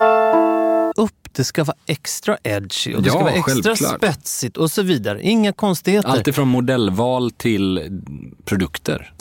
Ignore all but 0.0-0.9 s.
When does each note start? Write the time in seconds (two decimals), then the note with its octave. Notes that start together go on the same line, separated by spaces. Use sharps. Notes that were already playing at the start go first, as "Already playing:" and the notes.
Already playing: A3 F5 A5
0.33 E4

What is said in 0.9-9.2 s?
upp, det ska vara extra edgy och det Ja, ska vara extra självklart. spetsigt och så vidare. Inga konstigheter. Allt ifrån modellval till produkter.